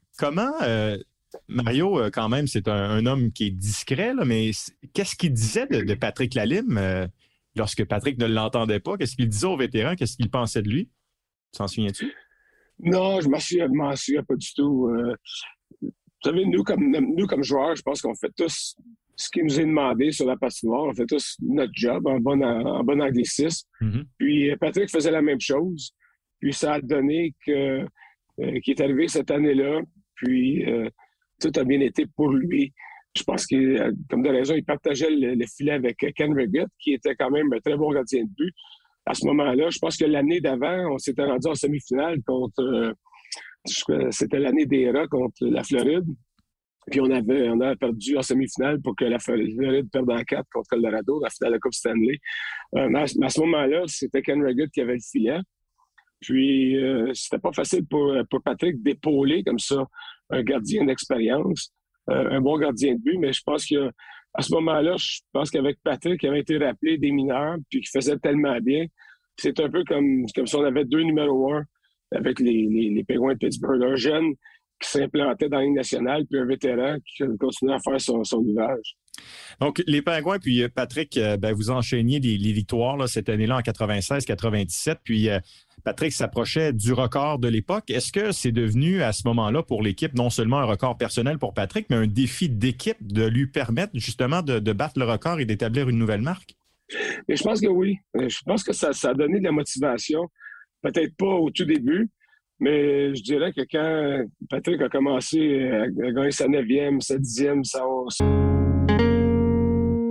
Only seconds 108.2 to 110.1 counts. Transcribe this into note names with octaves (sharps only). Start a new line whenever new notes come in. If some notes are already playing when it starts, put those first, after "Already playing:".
Already playing: F1 F2 C#3 G#3
G#3
A#3